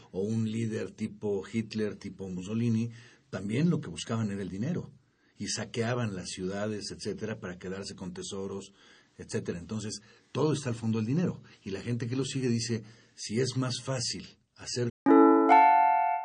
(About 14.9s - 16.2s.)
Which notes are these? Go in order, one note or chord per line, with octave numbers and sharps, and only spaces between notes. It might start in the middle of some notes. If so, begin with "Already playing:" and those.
C#4 E4 A4
F5 F#5 A5